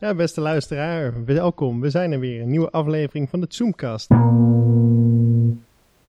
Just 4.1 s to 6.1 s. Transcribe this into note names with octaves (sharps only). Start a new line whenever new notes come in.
A#2 A#3 B3